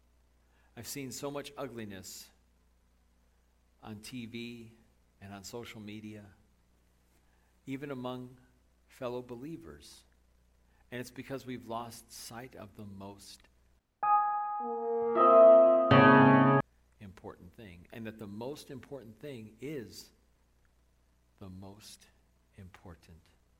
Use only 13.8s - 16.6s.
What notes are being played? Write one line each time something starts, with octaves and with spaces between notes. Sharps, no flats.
G#5 D#6
A#3
C4 F4 D#5 E5
G#2 C#3 A#3 C4 C#5 A5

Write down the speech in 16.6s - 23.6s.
important thing. And that the most important thing is the most important